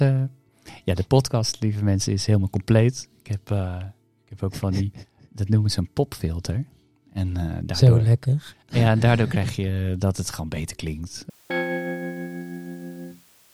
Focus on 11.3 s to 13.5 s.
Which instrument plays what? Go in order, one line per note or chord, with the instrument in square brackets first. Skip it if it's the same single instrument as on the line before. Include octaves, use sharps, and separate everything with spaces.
[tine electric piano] F3 C4 G#6 C#7